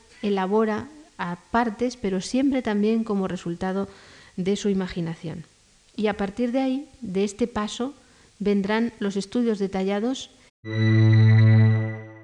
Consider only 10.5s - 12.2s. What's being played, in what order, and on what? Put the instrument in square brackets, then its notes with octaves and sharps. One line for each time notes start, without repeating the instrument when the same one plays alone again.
[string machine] A2 B6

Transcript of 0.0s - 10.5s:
elabora a partes, pero siempre también como resultado de su imaginación. Y a partir de ahí, de este paso, vendrán los estudios detallados